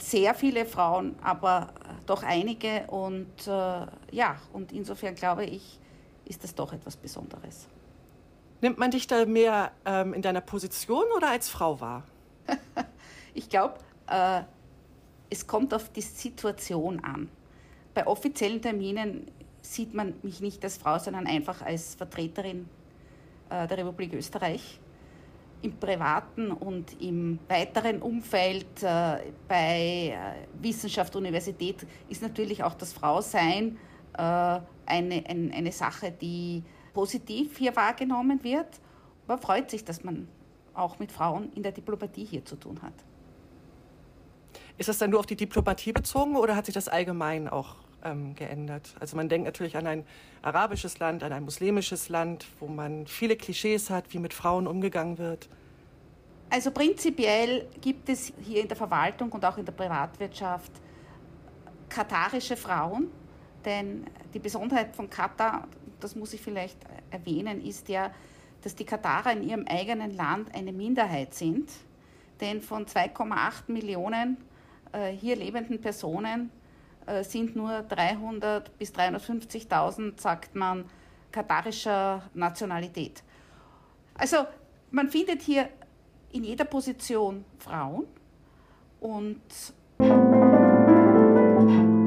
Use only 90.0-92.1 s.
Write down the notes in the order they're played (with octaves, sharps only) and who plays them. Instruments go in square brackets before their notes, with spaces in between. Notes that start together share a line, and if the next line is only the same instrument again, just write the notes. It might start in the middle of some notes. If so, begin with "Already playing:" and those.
Already playing: [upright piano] A2 C4
G3 B3
A2 C4
B3
G3 D4
F4
A2
E4
G3 F4
G4
A2 A4
G3 B4
A2
F3